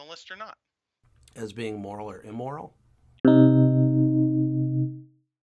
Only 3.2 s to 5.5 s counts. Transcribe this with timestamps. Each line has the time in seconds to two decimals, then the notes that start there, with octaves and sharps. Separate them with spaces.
3.25 C3 D#4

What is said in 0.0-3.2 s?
the list or not? as being moral or immoral?